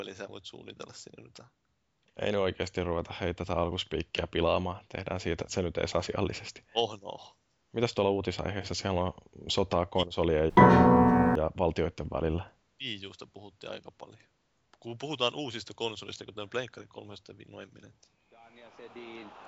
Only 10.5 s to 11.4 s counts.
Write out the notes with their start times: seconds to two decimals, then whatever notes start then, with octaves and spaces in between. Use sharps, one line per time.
10.57 F1 E2 B2 F#3 B5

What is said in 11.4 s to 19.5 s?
ja valtioiden välillä. Wii Usta puhuttiin aika paljon. Kun puhutaan uusista konsolista, kuten Pleikkari 3 no en minä. Daniel Sedin.